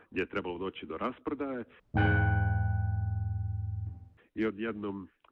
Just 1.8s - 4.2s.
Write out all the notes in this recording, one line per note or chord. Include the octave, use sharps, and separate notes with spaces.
E2 G#2 G5 F#6